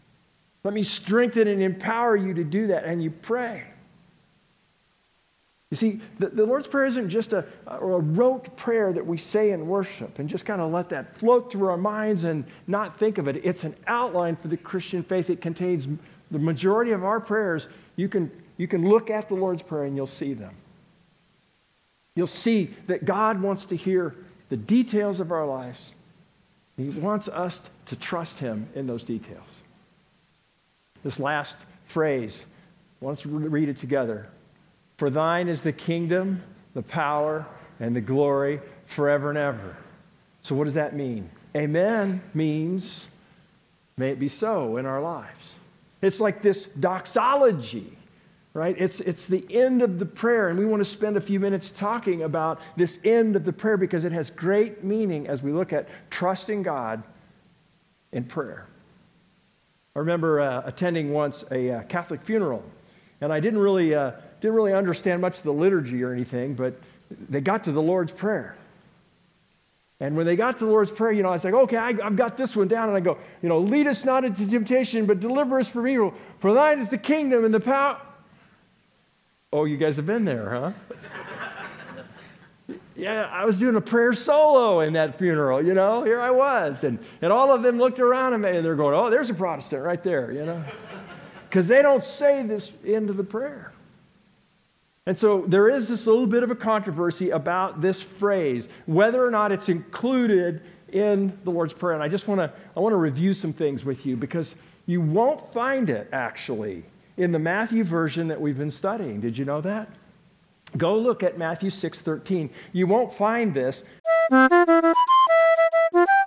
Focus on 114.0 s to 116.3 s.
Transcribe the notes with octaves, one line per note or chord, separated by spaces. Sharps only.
E5
C4
F4
E4
E4
B5
C6
E5
E5
E5
F4
G5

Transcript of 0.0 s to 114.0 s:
Let me strengthen and empower you to do that. And you pray. You see, the, the Lord's Prayer isn't just a, a rote prayer that we say in worship and just kind of let that float through our minds and not think of it. It's an outline for the Christian faith. It contains the majority of our prayers. You can, you can look at the Lord's Prayer and you'll see them. You'll see that God wants to hear the details of our lives. He wants us to trust Him in those details. This last phrase, let's read it together. For thine is the kingdom, the power, and the glory forever and ever. So, what does that mean? Amen means, may it be so in our lives. It's like this doxology, right? It's, it's the end of the prayer, and we want to spend a few minutes talking about this end of the prayer because it has great meaning as we look at trusting God in prayer. I remember uh, attending once a uh, Catholic funeral, and I didn't really, uh, didn't really understand much of the liturgy or anything, but they got to the Lord's Prayer. And when they got to the Lord's Prayer, you know, I was like, okay, I, have got this one down. And I go, you know, lead us not into temptation, but deliver us from evil. For thine is the kingdom and the power. Oh, you guys have been there, huh? yeah, I was doing a prayer solo in that funeral, you know, here I was. And, and all of them looked around at me and they're going, oh, there's a Protestant right there, you know. Because they don't say this end of the prayer. And so there is this little bit of a controversy about this phrase, whether or not it's included in the Lord's Prayer. And I just want to I want to review some things with you because you won't find it actually in the Matthew version that we've been studying. Did you know that? Go look at Matthew 6:13. You won't find this.